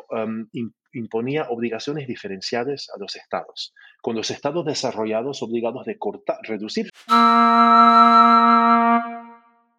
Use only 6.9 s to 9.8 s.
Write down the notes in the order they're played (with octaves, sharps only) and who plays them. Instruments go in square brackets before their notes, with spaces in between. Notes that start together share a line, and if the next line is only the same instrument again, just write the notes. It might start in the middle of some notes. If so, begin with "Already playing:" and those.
[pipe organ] A#3 [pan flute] E6